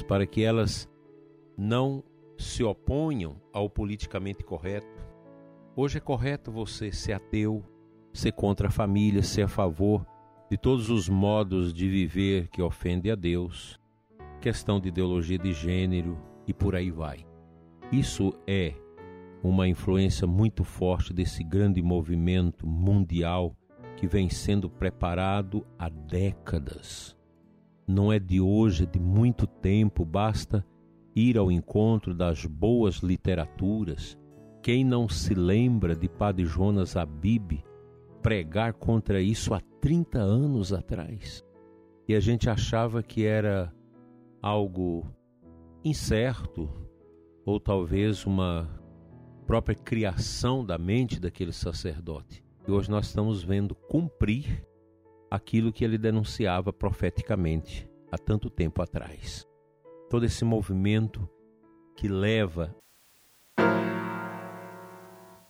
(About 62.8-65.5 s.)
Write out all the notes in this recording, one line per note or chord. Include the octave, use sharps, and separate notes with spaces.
A2 F3 F#3 E4 A#4 F6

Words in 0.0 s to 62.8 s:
para que elas não se oponham ao politicamente correto. Hoje é correto você ser ateu, ser contra a família, ser a favor de todos os modos de viver que ofendem a Deus, questão de ideologia de gênero e por aí vai. Isso é uma influência muito forte desse grande movimento mundial que vem sendo preparado há décadas. Não é de hoje, é de muito tempo, basta ir ao encontro das boas literaturas. Quem não se lembra de Padre Jonas Abib pregar contra isso há 30 anos atrás. E a gente achava que era algo incerto, ou talvez uma própria criação da mente daquele sacerdote. E hoje nós estamos vendo cumprir aquilo que ele denunciava profeticamente há tanto tempo atrás. Todo esse movimento que leva